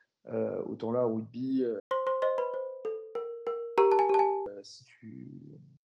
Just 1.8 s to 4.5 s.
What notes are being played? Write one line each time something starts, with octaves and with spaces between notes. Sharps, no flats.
C5 C6
C5 C6
C5 D#5 C6
B4 B5
C5
A4
A#4
A#4
G4 A#4 A#5
A5
G#5
G4 A5
G#5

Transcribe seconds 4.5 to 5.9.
si tu